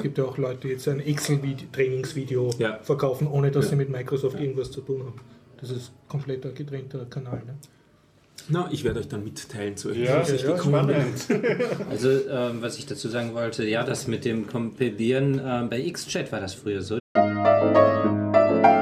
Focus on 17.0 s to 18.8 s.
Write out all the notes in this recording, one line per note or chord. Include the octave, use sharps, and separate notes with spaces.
G#2 D#5 F5
D5 E5
E3 A3 C4 D#4
C#5 D#5
G#2
D5 E5
F3 A3 C#4
F5 G5